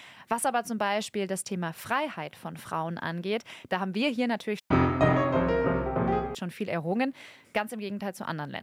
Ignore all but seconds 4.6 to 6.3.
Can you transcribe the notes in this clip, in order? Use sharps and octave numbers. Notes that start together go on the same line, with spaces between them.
F1 F2 C3
F1 F2 C3 D#5
C#5
C2 C3 F3 C5
A#4
C2 C3 F3
G4
C2 A#2 F3 G#4
G4
G#4